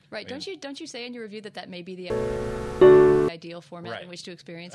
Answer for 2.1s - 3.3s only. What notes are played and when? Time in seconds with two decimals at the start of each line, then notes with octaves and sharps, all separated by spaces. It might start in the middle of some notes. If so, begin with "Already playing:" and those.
Already playing: B2 A3 A4 C#5
2.81 D3 A3 D4 F#4